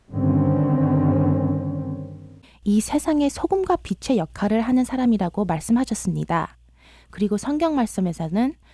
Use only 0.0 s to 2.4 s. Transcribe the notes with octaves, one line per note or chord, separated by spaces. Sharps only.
G2 D3 D#3 C4 C#4